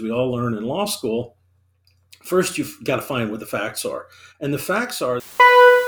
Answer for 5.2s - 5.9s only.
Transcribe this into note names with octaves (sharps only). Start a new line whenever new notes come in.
B4